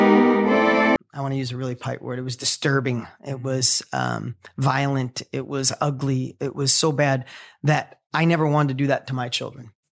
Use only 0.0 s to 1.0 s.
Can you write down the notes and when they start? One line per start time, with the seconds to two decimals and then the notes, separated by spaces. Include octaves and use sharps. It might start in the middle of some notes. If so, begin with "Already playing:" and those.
Already playing: G#3 B3 D#4 G4 A#4
0.45 A3 C4 E4 A4 D5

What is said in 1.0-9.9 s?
I want to use a really polite word. It was disturbing. It was um, violent. It was ugly. It was so bad that I never wanted to do that to my children.